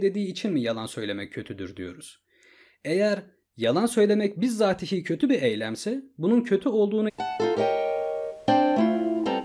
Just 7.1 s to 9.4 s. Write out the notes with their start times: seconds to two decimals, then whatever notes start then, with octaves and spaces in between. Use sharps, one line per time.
7.18 F#5 A5
7.40 D#4 F4 A4
7.56 G4 A#4 C#5 D#5 G5
8.48 C4 D4 C5 D5 G5
8.76 A3 E4 F4
9.26 G3 B3 C4 A4 A#5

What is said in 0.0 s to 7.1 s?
dediği için mi yalan söylemek kötüdür diyoruz. Eğer yalan söylemek bizzatihi kötü bir eylemse bunun kötü olduğunu